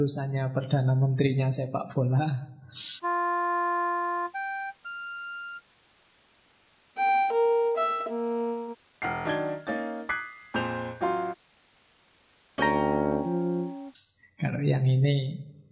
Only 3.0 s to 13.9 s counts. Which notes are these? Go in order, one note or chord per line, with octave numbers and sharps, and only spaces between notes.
F4
G5
F6
G5
A#4
E5
A#3
E1 F#5 F6 C7
D#3 F#3 D4 D5 G#6 G7
A#3 C#4 D#4 A6
D6 D#6 F#6 G#6 B6 C7
F2 A#2 G#4 C5 G6 F7
A1 F#3 F4 C6
D2 C#4 G5 A#5
F3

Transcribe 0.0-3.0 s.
urusannya perdana menterinya sepak bola.